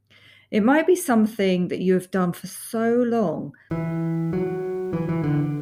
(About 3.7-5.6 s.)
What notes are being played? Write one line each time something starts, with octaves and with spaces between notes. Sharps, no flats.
E3
F#3
E3
E3
D3